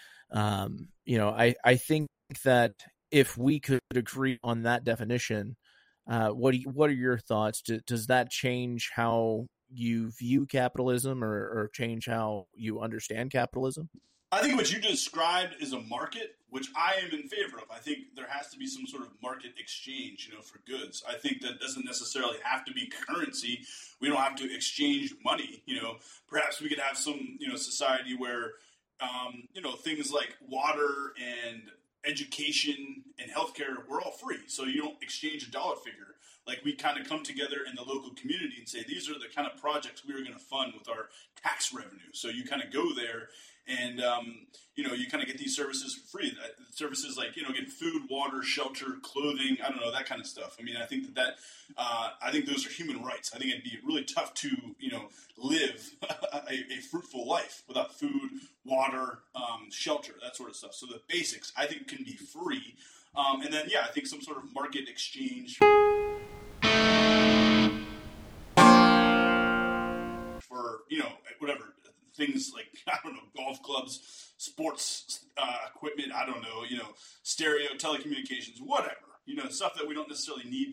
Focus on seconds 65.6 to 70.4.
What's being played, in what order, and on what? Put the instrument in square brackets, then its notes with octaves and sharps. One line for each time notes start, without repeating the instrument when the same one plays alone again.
[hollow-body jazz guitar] G#4
[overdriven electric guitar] A3 D#4
[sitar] F3 [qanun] A#3 D4 [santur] C5 C#5 C6 [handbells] G5 D6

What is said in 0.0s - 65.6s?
Um, you know, I I think that if we could agree on that definition, uh, what you, what are your thoughts? Do, does that change how you view capitalism or, or change how you understand capitalism? I think what you described is a market, which I am in favor of. I think there has to be some sort of market exchange, you know, for goods. I think that doesn't necessarily have to be currency. We don't have to exchange money. You know, perhaps we could have some, you know, society where, um, you know, things like water and education and healthcare we're all free so you don't exchange a dollar figure like we kind of come together in the local community and say these are the kind of projects we are going to fund with our tax revenue so you kind of go there and um, you know you kind of get these services for free. Services like you know get food water shelter clothing i don't know that kind of stuff. I mean i think that that uh, i think those are human rights. I think it'd be really tough to you know live a, a, fruitful life without food water um, shelter that sort of stuff. So the basics i think can be free. Um, and then yeah i think some sort of market exchange